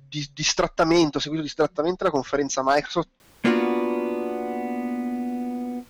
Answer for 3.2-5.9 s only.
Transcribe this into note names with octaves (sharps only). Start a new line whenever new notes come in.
A#3 B3 D4 F4 F#4